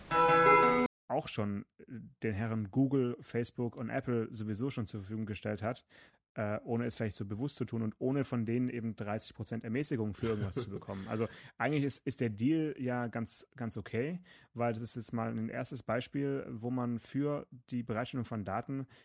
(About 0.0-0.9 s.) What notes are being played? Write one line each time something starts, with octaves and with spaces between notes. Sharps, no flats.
E3 B4
E3
G#4
B3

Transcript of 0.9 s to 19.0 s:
auch schon äh, den Herren Google, Facebook und Apple sowieso schon zur Verfügung gestellt hat, äh, ohne es vielleicht so bewusst zu tun und ohne von denen eben 30 Prozent Ermäßigung für irgendwas zu bekommen. Also eigentlich ist, ist der Deal ja ganz, ganz okay, weil das ist jetzt mal ein erstes Beispiel, wo man für die Bereitstellung von Daten